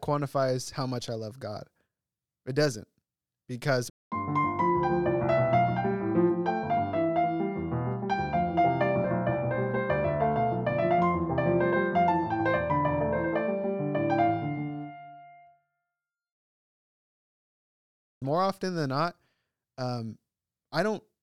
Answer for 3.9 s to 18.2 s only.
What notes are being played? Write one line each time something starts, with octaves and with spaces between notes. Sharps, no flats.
G2 C6
D3
C6
G1
F3 B5
D2
G5
F3
C2 D5
C2
E5
B2
B1 F5
B1
G5
G3
A2
F3
F3
A3 G5
G1
F5
G2
E3 E5
E3
F5
E3
G3
E2
B2
G3
G3
G5
D2
F2 F5
E3
F5
C3
G3 D5
B1
C5
B1
C2 D5
B2
C5
G3
G3 C5
D2 D5
D2 E5
A3 F5
B2 F5
B1
G1 D5
F3 E5
F5
F2 C6
E2
C3
D5
F3
G3 C5
G3 C5
F2 F5
E3 A5
A2
G5
A1
C5
E1 D5
D3 B5
E1 D5
A3 D5
C5
E3
C5
A3 D5
G3
G3
D3
A2 D5
A2 G5
F5
A1
D3
D3